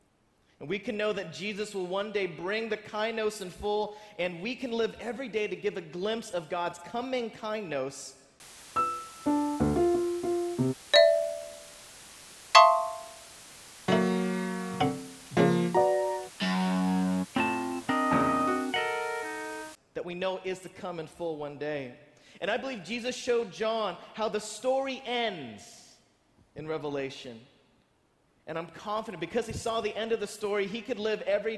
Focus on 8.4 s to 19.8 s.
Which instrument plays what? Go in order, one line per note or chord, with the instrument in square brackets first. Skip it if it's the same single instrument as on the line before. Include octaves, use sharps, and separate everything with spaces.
[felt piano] E6
D4
D2
F4
F4
F4
C3
[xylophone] D5 E5
E5 F5 A5 C6 C#6 D#6
[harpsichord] D3 E4 [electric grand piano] F#3 A#3
[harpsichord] D3 C4 F#5
[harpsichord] C#2 C#3 [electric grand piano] F3 A#3
[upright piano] F#4 B4 D5 [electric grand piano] A#5
[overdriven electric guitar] F#2
[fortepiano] A2 [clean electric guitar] C4 F4 A5
[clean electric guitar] C4 D4 A#4 [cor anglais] D#5
[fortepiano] E2 A#2 C#3
F#4
[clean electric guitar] A4 D#5 F#5 [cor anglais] A#4
[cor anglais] D#4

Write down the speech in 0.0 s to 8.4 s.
And we can know that Jesus will one day bring the kainos in full, and we can live every day to give a glimpse of God's coming kainos